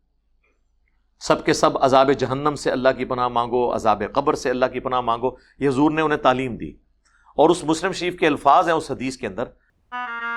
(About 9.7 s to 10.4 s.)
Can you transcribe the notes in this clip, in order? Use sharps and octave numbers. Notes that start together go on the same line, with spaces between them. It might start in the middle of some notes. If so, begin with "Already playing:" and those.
B3
A#3
A#3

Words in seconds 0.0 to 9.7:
سب کے سب عذاب جہنم سے اللہ کی پناہ مانگو، عذاب قبر سے اللہ کی پناہ مانگو، یہ حضور نے انہیں تعلیم دی۔ اور اس مسلم شریف کے الفاظ ہیں اس حدیث کے اندر۔